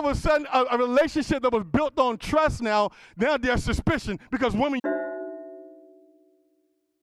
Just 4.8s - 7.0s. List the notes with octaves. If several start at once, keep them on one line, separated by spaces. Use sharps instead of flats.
D4 D#4 F#4 C5 E5